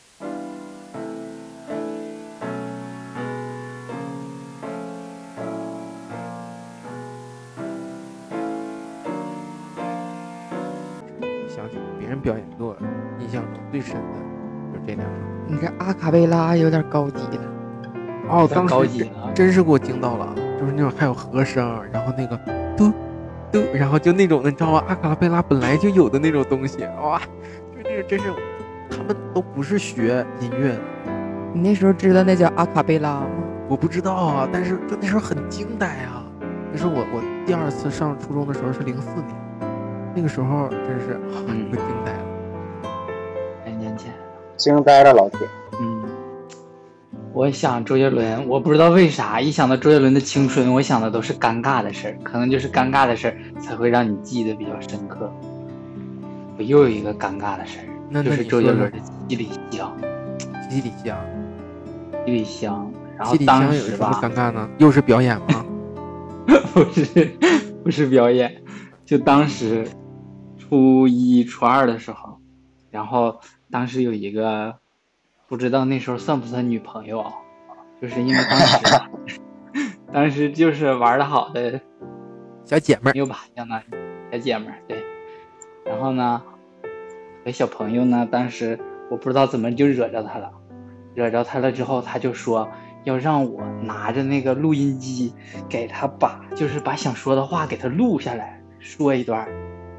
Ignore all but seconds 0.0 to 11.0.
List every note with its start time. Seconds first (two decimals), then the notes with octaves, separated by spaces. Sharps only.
0.20 E3 G3 B3 D4 F4
0.94 C3 E3 A3
1.68 E3 A3 D4
2.41 B2 F#3 A3 C#4
3.15 B2 G#3 B3
3.89 C#3 F3 A#3
4.63 F3 A3 C#4
5.36 A#2 F#3 A3 C#4 E4
6.09 A#2 F3 A#3
6.83 B2 G#3 B3
7.57 C3 E3 G3
8.31 E3 A3 C#4 F4
9.04 D#3 F#3 A#3 D4
9.77 F3 A#3 D4 F4
10.51 D#3 F#3 B3 D4 F4